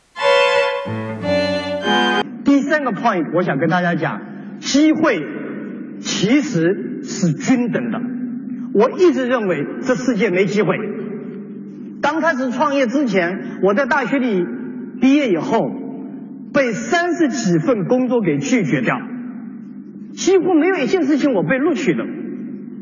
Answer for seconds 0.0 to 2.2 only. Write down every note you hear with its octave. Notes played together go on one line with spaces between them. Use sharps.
B4 C#5 F5 A5 C6
A2
F#2 D4 D5
G#3 B3 F4 G#4 G6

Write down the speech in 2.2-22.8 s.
第三个 point，我想跟大家讲，机会其实是均等的。我一直认为这世界没机会。刚开始创业之前，我在大学里毕业以后，被三十几份工作给拒绝掉，几乎没有一件事情我被录取的。